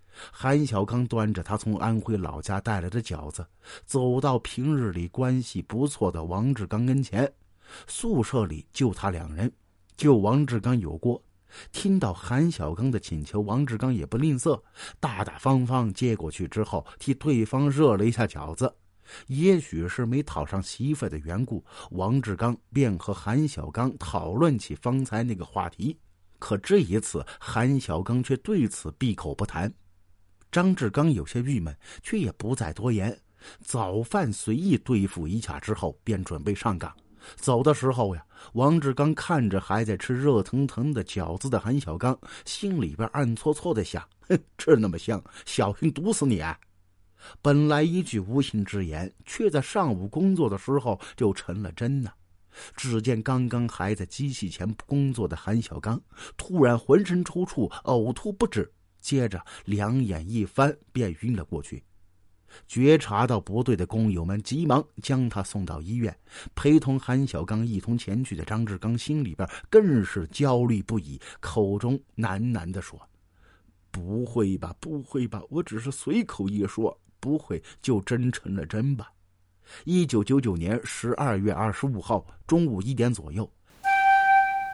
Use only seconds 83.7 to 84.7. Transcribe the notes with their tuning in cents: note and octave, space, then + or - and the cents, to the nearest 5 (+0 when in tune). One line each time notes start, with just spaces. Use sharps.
G5 -10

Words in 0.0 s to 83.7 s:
韩小刚端着他从安徽老家带来的饺子，走到平日里关系不错的王志刚跟前。宿舍里就他两人，就王志刚有锅。听到韩小刚的请求，王志刚也不吝啬，大大方方接过去之后，替对方热了一下饺子。也许是没讨上媳妇的缘故，王志刚便和韩小刚讨论起方才那个话题。可这一次，韩小刚却对此闭口不谈。张志刚有些郁闷，却也不再多言。早饭随意对付一下之后，便准备上岗。走的时候呀，王志刚看着还在吃热腾腾的饺子的韩小刚，心里边暗搓搓的想：哼，吃那么香，小心毒死你！啊！本来一句无心之言，却在上午工作的时候就成了真呢。只见刚刚还在机器前工作的韩小刚，突然浑身抽搐，呕吐不止，接着两眼一翻，便晕了过去。觉察到不对的工友们急忙将他送到医院，陪同韩小刚一同前去的张志刚心里边更是焦虑不已，口中喃喃的说：“不会吧，不会吧，我只是随口一说，不会就真成了真吧？”一九九九年十二月二十五号中午一点左右，